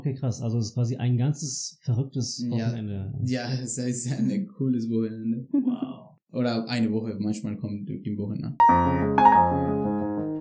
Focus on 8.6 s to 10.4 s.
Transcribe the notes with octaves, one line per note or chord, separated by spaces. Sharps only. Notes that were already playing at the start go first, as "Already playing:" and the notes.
Already playing: A#5
F2
C#3
G#3
C4 G#5
A#5
F2 G#5
C#3
G#3
G#2
G#2
D#3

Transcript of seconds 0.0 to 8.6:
Okay, krass. Also es ist quasi ein ganzes verrücktes Ja. Wochenende. Ja, es ist ein cooles Wochenende. Wow. Oder eine Woche, manchmal kommt die Woche nach.